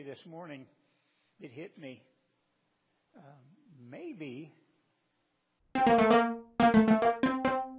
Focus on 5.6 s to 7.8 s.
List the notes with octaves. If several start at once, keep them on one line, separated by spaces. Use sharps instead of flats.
C4
A#3
A3
A#3
A#3
A3
A3
A#3
C4
C4